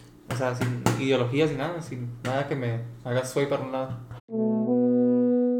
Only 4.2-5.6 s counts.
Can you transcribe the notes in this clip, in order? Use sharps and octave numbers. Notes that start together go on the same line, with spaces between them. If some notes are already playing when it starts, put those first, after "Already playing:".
B2 A3
B3